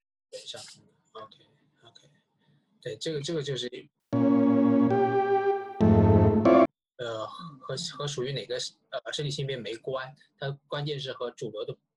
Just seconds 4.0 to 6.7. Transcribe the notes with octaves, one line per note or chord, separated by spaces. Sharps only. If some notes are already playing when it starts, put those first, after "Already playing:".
A#2 C#4
G4
F2 G#2 A3
C4 E4 F4 C#5 D5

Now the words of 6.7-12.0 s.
呃和和属于哪个呃身体性别没关，它关键是和主流的